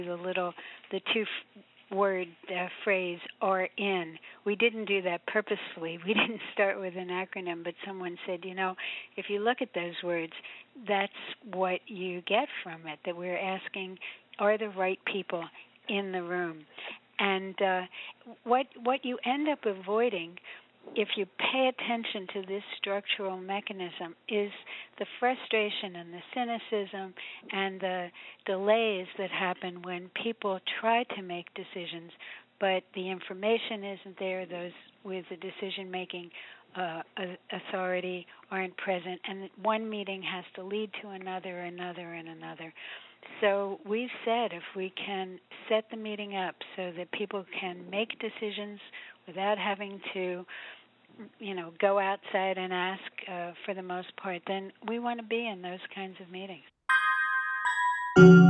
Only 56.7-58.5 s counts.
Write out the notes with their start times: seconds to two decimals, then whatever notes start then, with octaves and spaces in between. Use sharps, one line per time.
56.89 C6 D#6 G6 G#6 A#6
57.65 B5 G#6 A#6
58.16 D3 F3 C#4 F#4 F#5 F6